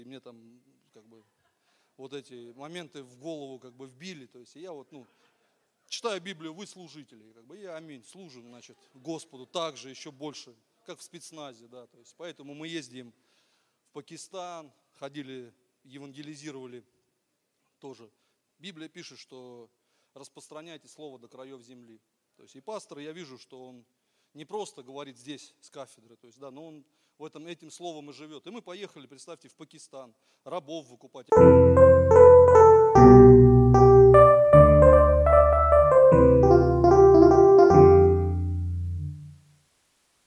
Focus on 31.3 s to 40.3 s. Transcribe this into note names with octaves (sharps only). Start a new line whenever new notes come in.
A4
F2 C3 E3 B4
C5
A4
B4
B4
A4
C2 B2 G4
G4
D5
D2 D3 D5
C5
D5
E5
D5
E5
D5
C5
D2 C3 E3 B4
G4
F4
F4
G4
E4
F4
G4
F4
F2 D3 G4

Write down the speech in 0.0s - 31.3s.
мне там как бы вот эти моменты в голову как бы вбили. То есть я вот, ну, читаю Библию, вы служители, как бы я аминь, служу, значит, Господу так же, еще больше, как в спецназе, да, то есть поэтому мы ездим в Пакистан, ходили, евангелизировали тоже. Библия пишет, что распространяйте слово до краев земли. То есть и пастор, я вижу, что он не просто говорит здесь с кафедры, то есть, да, но он в этом, этим словом и живет. И мы поехали, представьте, в Пакистан, рабов выкупать.